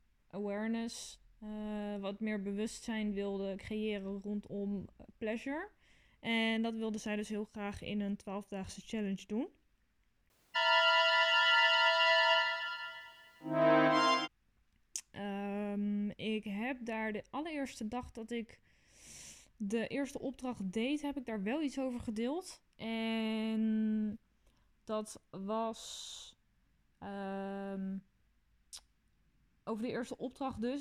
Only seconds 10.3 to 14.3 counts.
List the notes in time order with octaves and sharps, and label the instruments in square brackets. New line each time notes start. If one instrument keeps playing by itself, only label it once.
[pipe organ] E5 A#5 B5 F6 A6
D#3 C4 D#4 E4
F5 C6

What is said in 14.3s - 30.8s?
Um, ik heb daar de allereerste dag dat ik de eerste opdracht deed, heb ik daar wel iets over gedeeld. En dat was. Um, over de eerste opdracht dus.